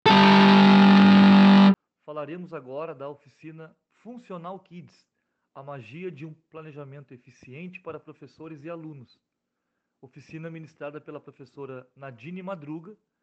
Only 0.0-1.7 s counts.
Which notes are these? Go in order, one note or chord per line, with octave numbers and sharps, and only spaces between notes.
G3 A4